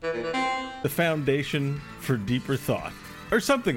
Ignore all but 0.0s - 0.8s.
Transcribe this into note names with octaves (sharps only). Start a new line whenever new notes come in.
E3
A#2
E3
C4